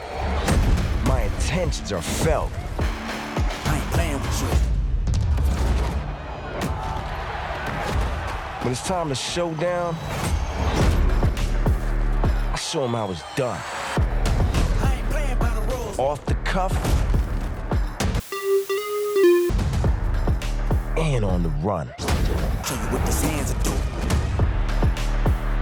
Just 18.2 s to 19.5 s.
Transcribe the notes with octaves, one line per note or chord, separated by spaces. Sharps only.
G4
G4
G#4
G4
F4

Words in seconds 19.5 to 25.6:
and on the run. Show you what these hands are doing.